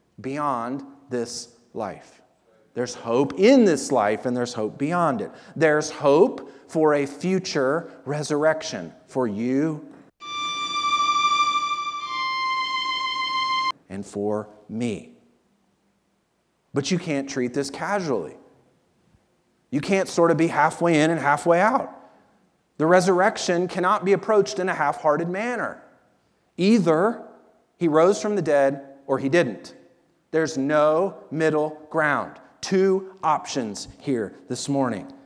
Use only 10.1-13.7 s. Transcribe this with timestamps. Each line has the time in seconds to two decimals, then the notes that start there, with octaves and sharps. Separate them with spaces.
10.25 D6
12.04 C6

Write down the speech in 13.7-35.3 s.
and for me. But you can't treat this casually. You can't sort of be halfway in and halfway out. The resurrection cannot be approached in a half hearted manner. Either he rose from the dead or he didn't. There's no middle ground. Two options here this morning.